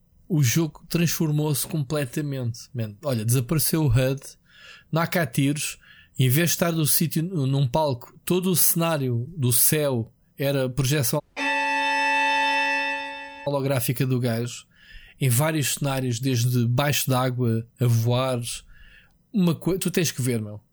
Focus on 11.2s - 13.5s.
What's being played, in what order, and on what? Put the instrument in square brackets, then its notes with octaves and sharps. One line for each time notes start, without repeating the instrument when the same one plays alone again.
[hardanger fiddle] C#4 A5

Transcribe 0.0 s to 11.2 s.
O jogo transformou-se completamente. Man, olha, desapareceu o HUD, não há cá tiros. Em vez de estar no sítio, num palco, todo o cenário do céu era projeção